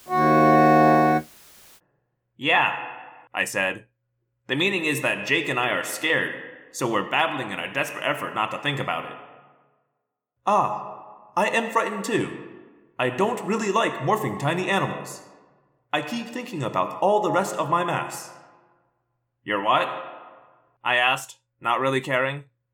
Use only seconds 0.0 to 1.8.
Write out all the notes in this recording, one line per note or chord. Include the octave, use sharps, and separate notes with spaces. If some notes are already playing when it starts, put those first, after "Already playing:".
D#2 F#4